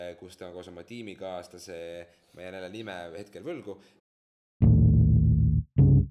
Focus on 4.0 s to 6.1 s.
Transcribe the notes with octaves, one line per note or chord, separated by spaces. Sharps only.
A#1 D#2 A2
C2 G2 C#3